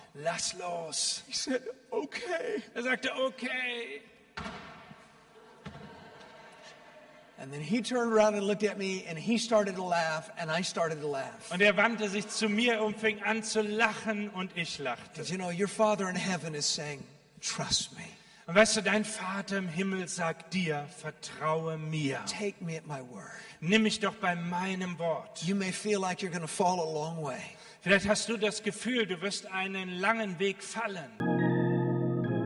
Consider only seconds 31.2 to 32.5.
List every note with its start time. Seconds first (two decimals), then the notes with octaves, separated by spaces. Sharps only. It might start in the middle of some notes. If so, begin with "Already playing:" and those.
Already playing: C3 F3 A#3 D#4 G#5
31.39 A#5
31.50 A5
32.24 A#2 F3 G#3 C4 E4 G#5